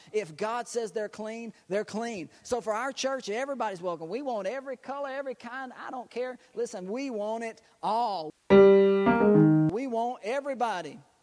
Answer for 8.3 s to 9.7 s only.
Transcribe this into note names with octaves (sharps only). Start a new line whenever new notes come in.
G3
A#3
G#3
D#3